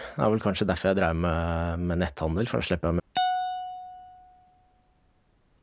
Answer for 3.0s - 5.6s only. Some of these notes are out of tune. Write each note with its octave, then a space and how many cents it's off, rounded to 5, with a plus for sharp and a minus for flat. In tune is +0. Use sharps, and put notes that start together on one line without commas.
F#5 -15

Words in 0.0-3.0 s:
Det er vel kanskje derfor jeg drev med, med netthandel, for da slipper jeg å